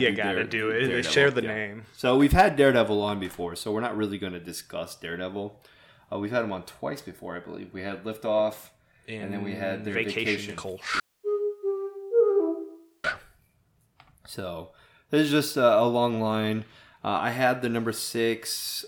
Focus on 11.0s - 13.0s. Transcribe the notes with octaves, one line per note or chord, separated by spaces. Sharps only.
G#4
G4
A#4
G#4
G4
E4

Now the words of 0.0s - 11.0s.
you do gotta Dare- do it. They Daredevil? share the Yeah. name. So we've had Daredevil on before, so we're not really going to discuss Daredevil. Uh, we've had him on twice before, I believe. We had Liftoff, and then we had their Vacation vacation. Kolsch.